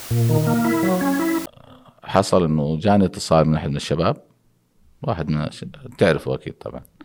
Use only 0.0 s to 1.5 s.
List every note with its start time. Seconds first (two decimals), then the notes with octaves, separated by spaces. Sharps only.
0.11 A#2
0.29 D#3
0.47 A#3
0.65 E4
0.83 F#3
1.01 C#4
1.19 E4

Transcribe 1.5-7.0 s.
حصل إنه جاني اتصال من أحد من الشباب. واحد من تعرفه أكيد طبعا.